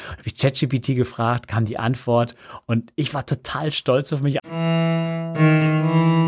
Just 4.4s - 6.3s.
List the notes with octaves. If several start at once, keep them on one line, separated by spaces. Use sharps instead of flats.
E3
D#3
E3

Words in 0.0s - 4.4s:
Habe ich ChatGPT gefragt, kam die Antwort und ich war total stolz auf mich.